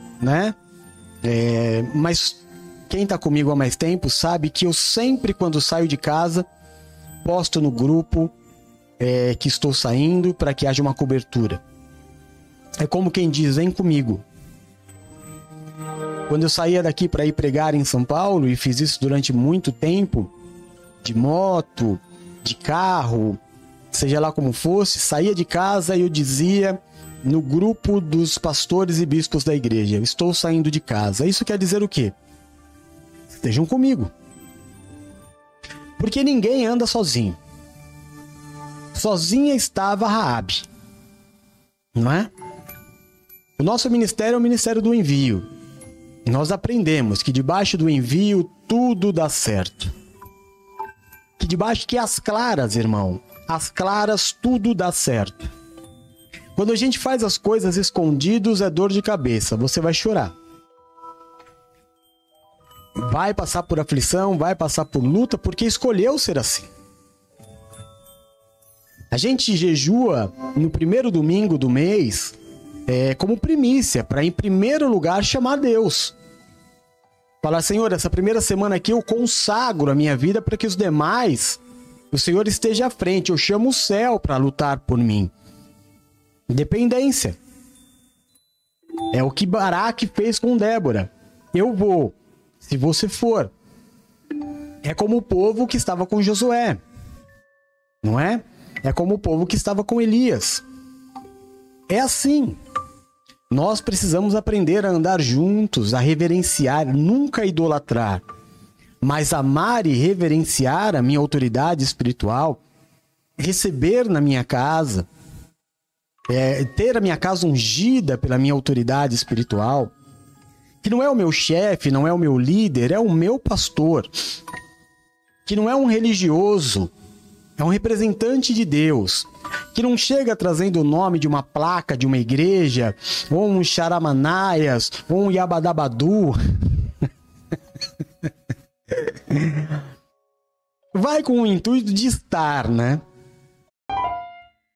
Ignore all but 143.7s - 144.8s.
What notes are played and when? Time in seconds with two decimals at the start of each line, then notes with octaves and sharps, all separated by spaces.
143.89 G5
143.97 B5
144.04 F5